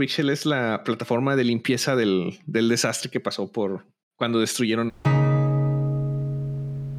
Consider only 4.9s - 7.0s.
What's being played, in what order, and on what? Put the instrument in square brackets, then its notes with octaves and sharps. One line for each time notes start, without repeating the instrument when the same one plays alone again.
[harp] C#3 A#3 D#4 B6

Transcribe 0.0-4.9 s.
Big Shell es la plataforma de limpieza del, del desastre que pasó por, cuando destruyeron